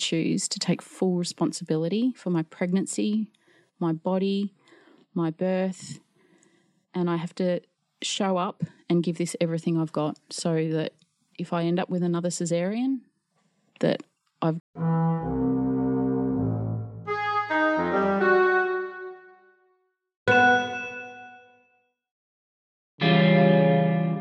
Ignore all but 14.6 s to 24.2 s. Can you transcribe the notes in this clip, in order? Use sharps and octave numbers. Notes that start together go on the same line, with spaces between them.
E3
C2
A1
G#4
D#4
F2
G3
F#4
B3 F#6 E7
C#3 E3 G3 F4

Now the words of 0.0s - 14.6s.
choose to take full responsibility for my pregnancy, my body, my birth. And I have to show up and give this everything I've got so that if I end up with another cesarean, that I've